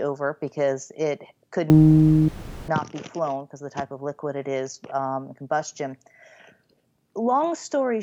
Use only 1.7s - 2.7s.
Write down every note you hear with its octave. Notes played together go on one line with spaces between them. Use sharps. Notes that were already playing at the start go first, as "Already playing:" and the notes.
Already playing: D#3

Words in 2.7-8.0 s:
not be flown because of the type of liquid it is, um, combustion. Long story